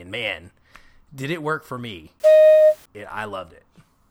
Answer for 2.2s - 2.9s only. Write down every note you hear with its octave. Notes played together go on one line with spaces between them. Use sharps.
D#5